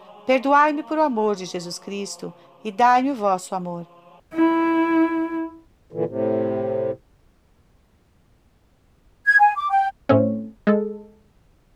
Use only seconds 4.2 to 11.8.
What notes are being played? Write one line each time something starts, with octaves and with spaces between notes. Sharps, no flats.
E4
A#2 D3 E3
A2 C3
G#6
G#5
D6
G5
A2 A3 C4 C#4
G#3 A4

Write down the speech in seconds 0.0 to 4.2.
Perdoai-me por o amor de Jesus Cristo e dai-me o vosso amor